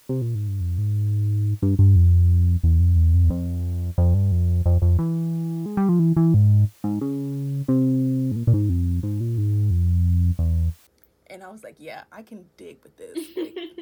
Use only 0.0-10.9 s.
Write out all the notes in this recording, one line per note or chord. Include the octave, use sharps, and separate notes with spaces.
C3
A#2
G#2
G2
F2
G#2
G2
G2
F2
E2
F2
E2
F2
E2
F2
F2
G2
F2
F2
F2
E3
G#3
G3
F3
E3
E3
G#2
G#2
C#3
C3
G#2
A#2
A#2
G#2
F2
G#2
A#2
G#2
F2
E2